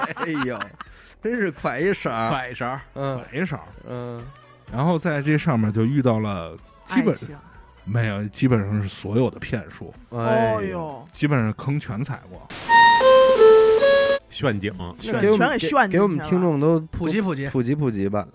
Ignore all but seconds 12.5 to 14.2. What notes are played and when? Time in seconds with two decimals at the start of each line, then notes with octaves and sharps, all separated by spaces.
12.70 A#5
13.02 C5
13.37 A4
13.80 C#5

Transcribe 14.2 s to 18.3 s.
炫景，全给我们全给炫给我们听众都普及普及，普及普及吧。